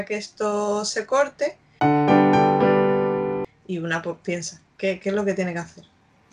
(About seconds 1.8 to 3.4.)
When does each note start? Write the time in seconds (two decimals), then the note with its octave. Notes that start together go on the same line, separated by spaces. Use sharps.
1.81 D3 F#5
2.08 G3 B3 D4 G5
2.33 D3 G5
2.60 G3 B3 D4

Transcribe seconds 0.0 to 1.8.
que esto se corte.